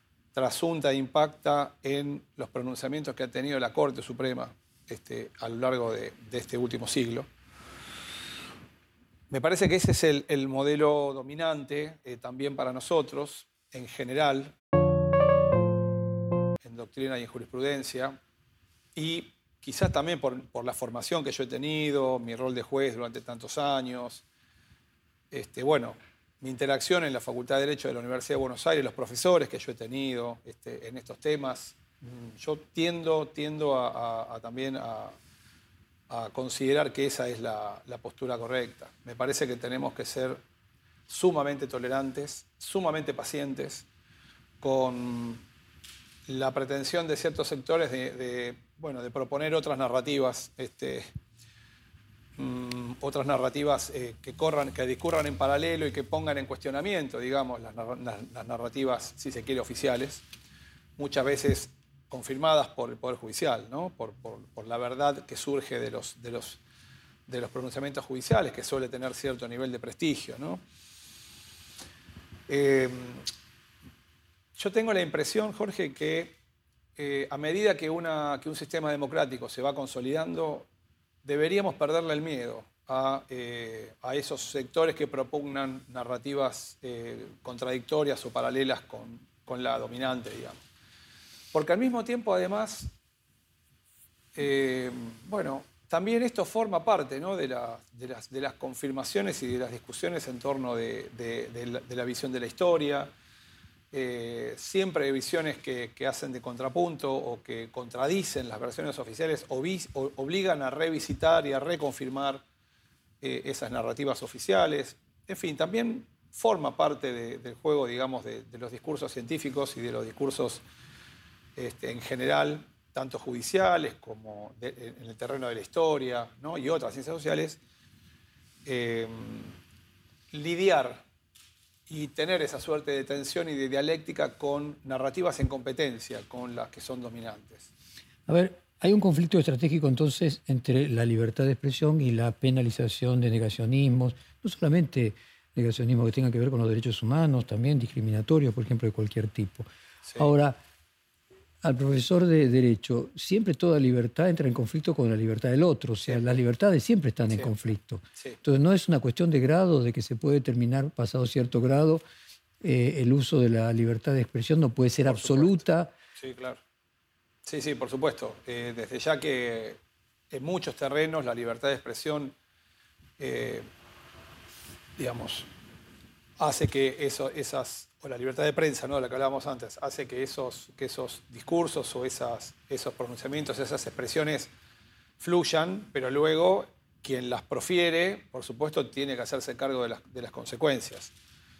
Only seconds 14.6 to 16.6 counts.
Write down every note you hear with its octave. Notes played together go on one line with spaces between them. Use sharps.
F2 D3 F3 C#5
C#5
D5
C#5
A2 F3 C5
A#2 F3 C5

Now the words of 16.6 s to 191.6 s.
en doctrina y en jurisprudencia, y quizás también por, la formación que yo he tenido, mi rol de juez durante tantos años, este, bueno, mi interacción en la Facultad de Derecho de la Universidad de Buenos Aires, los profesores que yo he tenido este, en estos temas, mm, yo tiendo, tiendo a, también a, considerar que esa es la, la postura correcta. Me parece que tenemos que ser sumamente tolerantes, sumamente pacientes, con la pretensión de ciertos sectores de, bueno, de proponer otras narrativas, este, mm, otras narrativas eh, que, corran, que discurran en paralelo y que pongan en cuestionamiento, digamos, las, narrativas, si se quiere, oficiales, muchas veces confirmadas por el Poder Judicial, ¿no? por, la verdad que surge de los, de, los, de los pronunciamientos judiciales, que suele tener cierto nivel de prestigio. ¿no? Eh, yo tengo la impresión, Jorge, que eh, a medida que, un sistema democrático se va consolidando, deberíamos perderle el miedo a, eh, esos sectores que propugnan narrativas contradictorias o paralelas con, la dominante, digamos. Porque al mismo tiempo, además, bueno, también esto forma parte de, las, confirmaciones y de las discusiones en torno de la visión de la historia, eh, siempre hay visiones que, hacen de contrapunto o que contradicen las versiones oficiales, o, obligan a revisitar y a reconfirmar eh, esas narrativas oficiales. En fin, también forma parte del juego, digamos, de, los discursos científicos y de los discursos este, en general, tanto judiciales como en el terreno de la historia y otras ciencias sociales, eh, lidiar y tener esa suerte de tensión y de dialéctica con narrativas en competencia con las que son dominantes. A ver, hay un conflicto estratégico entonces entre la libertad de expresión y la penalización de negacionismos, no solamente negacionismo que tenga que ver con los derechos humanos, también discriminatorios, por ejemplo, de cualquier tipo. Ahora, al profesor de Derecho, siempre toda libertad entra en conflicto con la libertad del otro, o sea, las libertades siempre están en conflicto. Entonces, no es una cuestión de grado, de que se puede terminar pasado cierto grado, eh, el uso de la libertad de expresión no puede ser absoluta. Sí, claro. Sí, sí, por supuesto. Eh, desde ya que en muchos terrenos la libertad de expresión, eh, digamos, hace que eso, esas, o la libertad de prensa, ¿no? la que hablábamos antes, hace que esos, que esos discursos o esas, esos pronunciamientos, esas expresiones fluyan, pero luego quien las profiere, por supuesto, tiene que hacerse cargo de las, de las consecuencias.